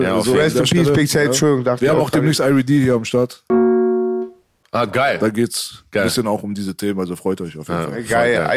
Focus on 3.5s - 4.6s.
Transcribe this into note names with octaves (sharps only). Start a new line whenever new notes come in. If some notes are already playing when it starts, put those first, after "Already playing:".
Already playing: A#3 F#4